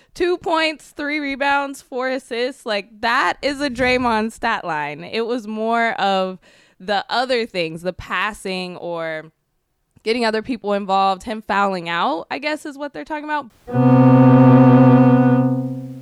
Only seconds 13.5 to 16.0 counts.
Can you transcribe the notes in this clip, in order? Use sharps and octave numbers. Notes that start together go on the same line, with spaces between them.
C3 B3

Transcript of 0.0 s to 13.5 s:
two points, three rebounds, four assists, like, that is a Draymond stat line. It was more of the other things, the passing or getting other people involved, him fouling out, I guess is what they're talking about.